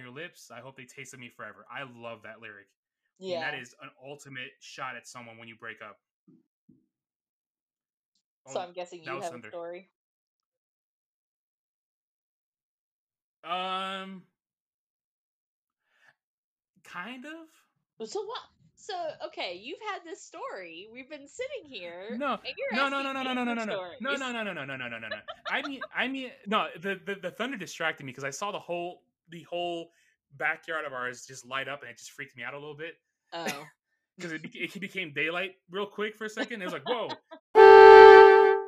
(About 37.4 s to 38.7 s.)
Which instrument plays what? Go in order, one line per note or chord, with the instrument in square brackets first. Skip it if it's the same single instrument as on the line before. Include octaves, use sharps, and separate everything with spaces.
[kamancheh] G4 A4